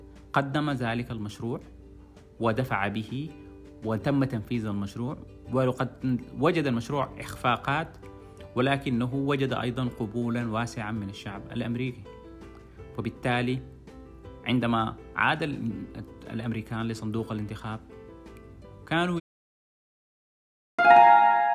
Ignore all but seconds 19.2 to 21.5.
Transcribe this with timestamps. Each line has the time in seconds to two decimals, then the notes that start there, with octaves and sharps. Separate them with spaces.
20.78 F5
20.84 G#5
20.90 A#5
20.96 G#5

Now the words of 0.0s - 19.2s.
قدم ذلك المشروع ودفع به وتم تنفيذ المشروع وقد وجد المشروع إخفاقات ولكنه وجد أيضا قبولا واسعا من الشعب الأمريكي. وبالتالي عندما عاد الأمريكان لصندوق الانتخاب كانوا